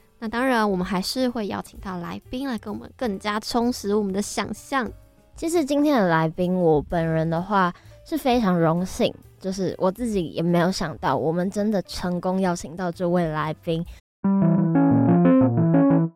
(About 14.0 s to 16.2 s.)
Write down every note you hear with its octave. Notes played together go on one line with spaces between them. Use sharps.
G3
E3
E3
C#4
A#2
F3
C4
A#2
E3
C#4
E3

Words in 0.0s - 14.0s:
那当然我们还是会邀请到来宾来跟我们更加充实我们的想象。其实今天的来宾，我本人的话是非常荣幸，就是我自己也没有想到，我们真的成功邀请到这位来宾。